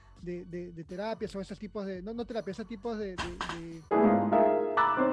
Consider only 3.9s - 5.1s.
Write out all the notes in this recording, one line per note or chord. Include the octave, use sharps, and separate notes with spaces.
G3 A3 B3 E4 G#4 A4
G#2 F4 C5
D#4 F4 G#4 A#4 E5
A#5 B5 D6 E6 F#6 A6
C4 D#4 C5 C#5